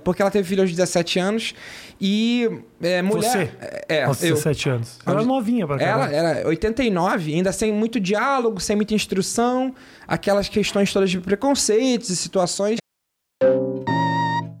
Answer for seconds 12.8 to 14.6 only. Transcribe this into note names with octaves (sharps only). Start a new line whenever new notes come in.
C3 G3 C#4 C5
A#2 E3 C#4 A#5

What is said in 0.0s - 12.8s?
porque ela teve filho aos 17 anos e É, mulher. Você? É, Aos eu. 17 anos. Ela era Onde- novinha pra Ela caralho. era 89, ainda sem muito diálogo, sem muita instrução, aquelas questões todas de preconceitos e situações.